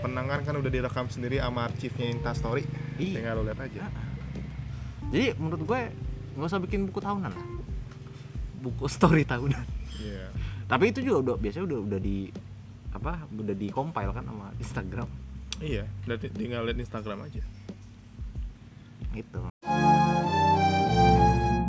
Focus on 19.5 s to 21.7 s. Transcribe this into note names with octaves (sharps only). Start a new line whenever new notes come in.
D2 D3 F3 G#5
F#2 D#3 G3 A5
G5
C2 A#2 F3 A3 G5
G#5